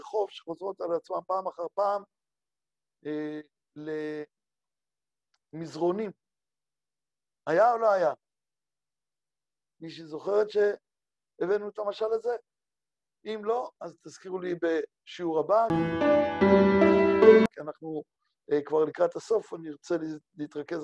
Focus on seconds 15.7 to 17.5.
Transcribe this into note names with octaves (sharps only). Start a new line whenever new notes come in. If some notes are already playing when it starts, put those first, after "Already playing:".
Already playing: E3
D4
G3
E4
A3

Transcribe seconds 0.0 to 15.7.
רחוב שחוזרות על עצמן פעם אחר פעם אה, למזרונים. היה או לא היה? מישהי זוכרת שהבאנו את המשל הזה? אם לא, אז תזכירו לי בשיעור הבא,